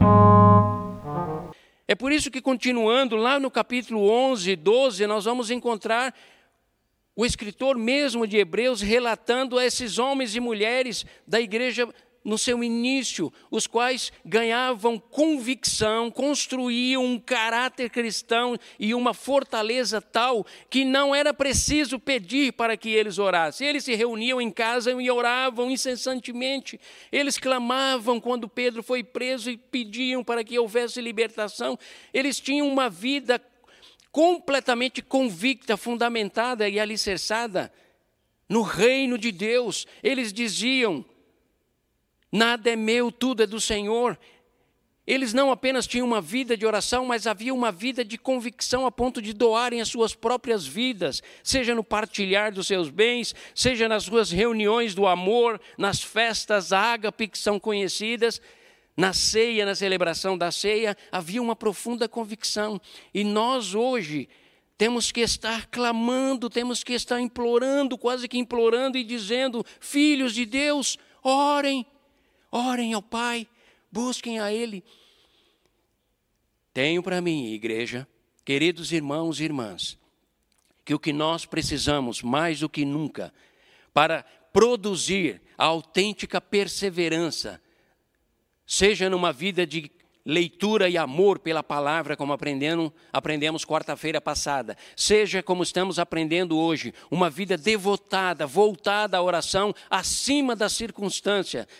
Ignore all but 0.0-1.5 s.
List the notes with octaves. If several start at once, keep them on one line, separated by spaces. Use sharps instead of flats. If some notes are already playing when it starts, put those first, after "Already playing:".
G#2 F#3 G#3 B3
D3
F3
D#3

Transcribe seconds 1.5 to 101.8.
é por isso que, continuando lá no capítulo 11, 12, nós vamos encontrar o escritor mesmo de Hebreus relatando a esses homens e mulheres da igreja no seu início, os quais ganhavam convicção, construíam um caráter cristão e uma fortaleza tal que não era preciso pedir para que eles orassem. Eles se reuniam em casa e oravam incessantemente. Eles clamavam quando Pedro foi preso e pediam para que houvesse libertação. Eles tinham uma vida completamente convicta, fundamentada e alicerçada no reino de Deus. Eles diziam: nada é meu, tudo é do Senhor. Eles não apenas tinham uma vida de oração, mas havia uma vida de convicção a ponto de doarem as suas próprias vidas, seja no partilhar dos seus bens, seja nas suas reuniões do amor, nas festas ágape que são conhecidas, na ceia, na celebração da ceia, havia uma profunda convicção. E nós hoje temos que estar clamando, temos que estar implorando, quase que implorando e dizendo: Filhos de Deus, orem, orem ao Pai, busquem a Ele. Tenho para mim, igreja, queridos irmãos e irmãs, que o que nós precisamos mais do que nunca para produzir a autêntica perseverança, seja numa vida de leitura e amor pela palavra, como aprendendo, aprendemos quarta-feira passada, seja como estamos aprendendo hoje, uma vida devotada, voltada à oração acima da circunstância.